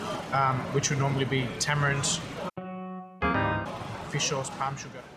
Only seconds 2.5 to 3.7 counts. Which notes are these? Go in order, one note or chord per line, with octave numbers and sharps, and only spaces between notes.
F#3 F#4
D#2 E3 F#3 A#3 C4 G#4 C5 C6
D2 G#2 G3 D#4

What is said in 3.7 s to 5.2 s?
fish sauce, palm sugar.